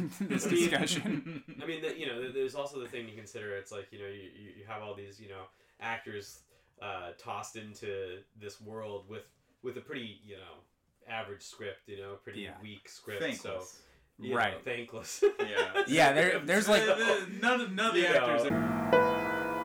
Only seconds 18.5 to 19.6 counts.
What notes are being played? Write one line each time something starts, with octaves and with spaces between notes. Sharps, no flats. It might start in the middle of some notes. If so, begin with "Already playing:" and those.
Already playing: A#1 G#2 E3 A#3
B4